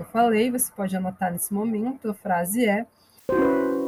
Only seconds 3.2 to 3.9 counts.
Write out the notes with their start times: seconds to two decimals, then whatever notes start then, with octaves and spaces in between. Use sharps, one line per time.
3.29 C5
3.32 F#4
3.35 E4
3.39 C#4
3.42 B4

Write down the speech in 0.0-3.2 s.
eu falei, você pode anotar nesse momento, a frase é: